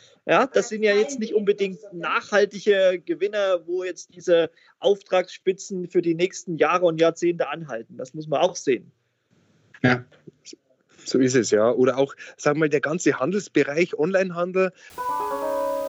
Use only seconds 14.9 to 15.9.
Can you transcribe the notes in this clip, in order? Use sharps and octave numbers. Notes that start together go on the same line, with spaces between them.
B4
D4
G#4
C#4
D#4